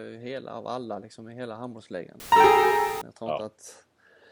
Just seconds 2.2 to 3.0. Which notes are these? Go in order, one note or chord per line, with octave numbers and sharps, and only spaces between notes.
G#4 A4 G5 A#5